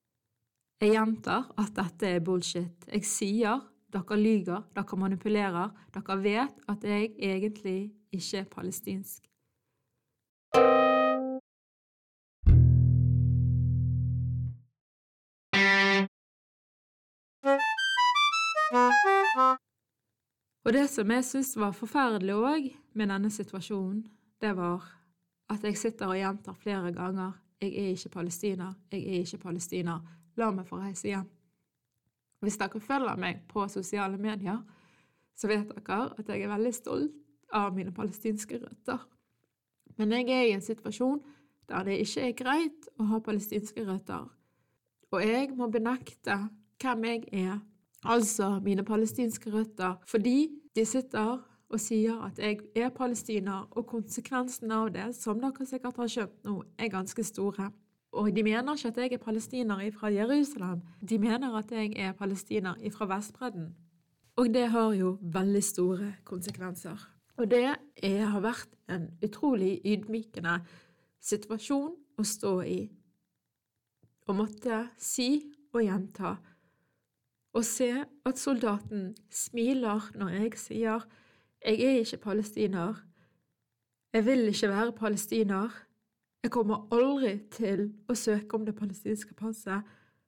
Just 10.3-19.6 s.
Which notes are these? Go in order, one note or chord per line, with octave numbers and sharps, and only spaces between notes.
C4 A#4 B4 D#5 F#5
E2 B2
G3
C#4
A5
G6
B5
D6
E6
D#5
B3
G#5
G4
A5
C4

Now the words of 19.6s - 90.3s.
Og det som jeg syntes var forferdelig òg med denne situasjonen, det var at jeg sitter og gjentar flere ganger jeg er ikke palestiner, jeg er ikke palestiner, la meg få reise hjem. Hvis dere følger meg på sosiale medier, så vet dere at jeg er veldig stolt av mine palestinske røtter. Men jeg er i en situasjon der det ikke er greit å ha palestinske røtter, og jeg må benekte hvem jeg er, altså mine palestinske røtter, fordi de sitter og sier at jeg er palestiner, og konsekvensene av det, som dere sikkert har skjønt nå, er ganske store. Og de mener ikke at jeg er palestiner fra Jerusalem, de mener at jeg er palestiner fra Vestbredden. Og det har jo veldig store konsekvenser. Og det er, har vært en utrolig ydmykende situasjon å stå i. Å måtte si og gjenta. Og se at soldaten smiler når jeg sier jeg er ikke palestiner. Jeg vil ikke være palestiner. Jeg kommer aldri til å søke om det palestinske passet.